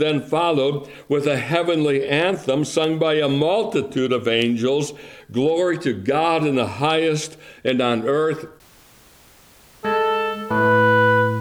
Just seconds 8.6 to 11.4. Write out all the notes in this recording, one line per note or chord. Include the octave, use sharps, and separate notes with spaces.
G#3 A4
A2 B4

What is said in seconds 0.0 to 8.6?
then followed with a heavenly anthem sung by a multitude of angels Glory to God in the highest, and on earth